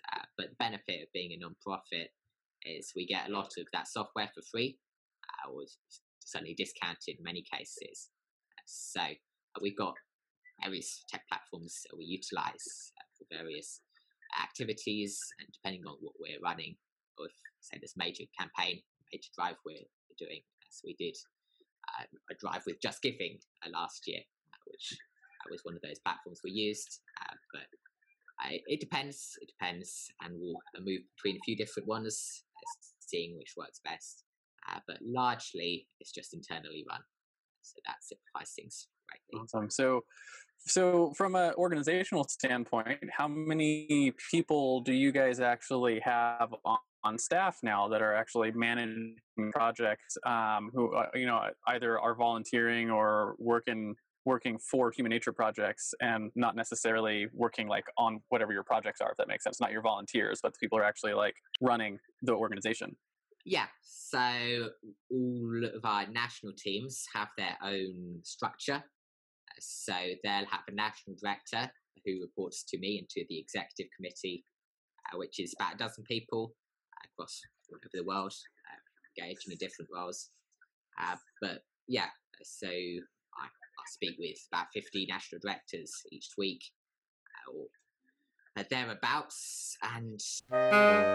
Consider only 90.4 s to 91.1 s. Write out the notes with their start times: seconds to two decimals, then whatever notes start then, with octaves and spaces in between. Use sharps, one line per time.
90.52 C3 D#5
90.70 G#3
90.88 G2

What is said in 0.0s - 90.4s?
Uh, but the benefit of being a non-profit is we get a lot of that software for free, uh, or certainly discounted in many cases. so uh, we've got various tech platforms that we utilize for various activities and depending on what we're running, or if say this major campaign, major drive we're doing, as we did uh, a drive with Just Giving uh, last year, uh, which was one of those platforms we used. Uh, but it depends, it depends, and we'll uh, move between a few different ones, seeing which works best. Uh, but largely, it's just internally run, so that simplifies things greatly. Awesome. So, so from an organizational standpoint, how many people do you guys actually have on, on staff now that are actually managing projects? Um, who uh, you know either are volunteering or working working for human nature projects and not necessarily working like on whatever your projects are if that makes sense not your volunteers but the people are actually like running the organization yeah so all of our national teams have their own structure. So they'll have a national director who reports to me and to the executive committee uh, which is about a dozen people across all over the world uh, engaging in different roles. Uh, but yeah so I, I speak with about 50 national directors each week uh, or uh, thereabouts, and